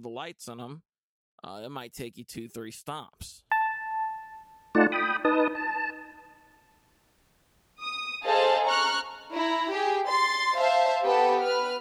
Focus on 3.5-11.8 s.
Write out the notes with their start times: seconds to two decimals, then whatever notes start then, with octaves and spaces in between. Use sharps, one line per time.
3.52 A5
4.75 A3 D#4 F4 D5 F#5 A5
4.92 G5 B5 D#6
5.25 D#4 B4 A5 D#6
5.55 A5
7.81 D#6
8.25 G#4 A4 C5 D#5 F5 A5
8.65 A#5 C#6 F6 F#6
9.34 E4 A#5
9.72 G4 G#4
10.08 C6 A6
10.57 C5 E5 F5 A5
11.04 B3 G4 A4 A5
11.43 B4 F6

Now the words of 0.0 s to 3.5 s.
the lights on them, uh, it might take you two, three stomps,